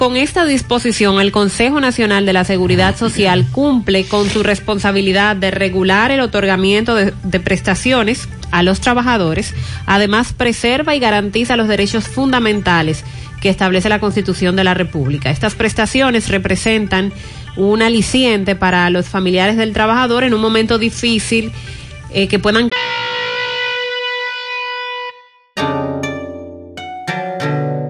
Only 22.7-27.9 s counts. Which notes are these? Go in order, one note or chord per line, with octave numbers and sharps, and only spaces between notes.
B4 A#5
F2 C#3 D4 G4 D#5 A#5
D5
F#5
F3 F#3 A#4 D5
B2 D3 F#3